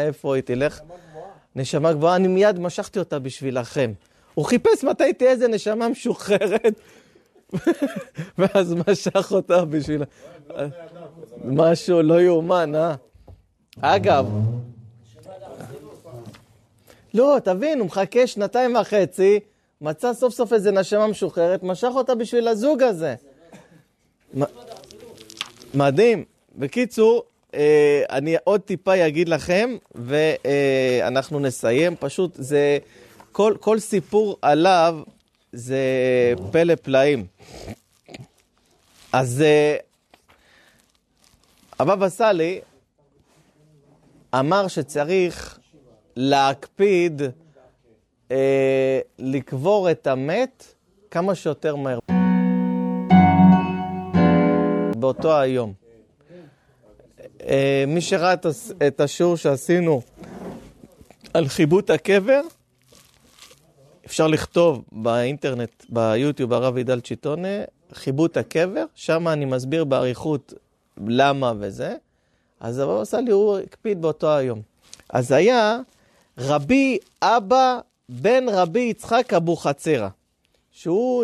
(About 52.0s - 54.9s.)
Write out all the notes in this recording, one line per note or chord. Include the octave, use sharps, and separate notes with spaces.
F#3 B3
F#2 E3 F#3 F#5
F#4
F3 G#3 B3 D4